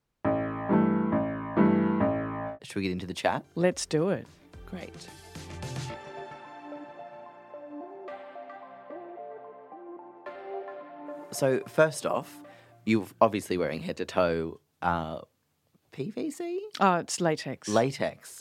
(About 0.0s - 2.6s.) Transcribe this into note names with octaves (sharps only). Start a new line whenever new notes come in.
A1
G2 E3 A3
A1
G2 E3 A3
A1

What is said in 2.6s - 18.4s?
Should we get into the chat? Let's do it. Great. So first off, you're obviously wearing head to toe uh, PVC. Oh, it's latex. Latex.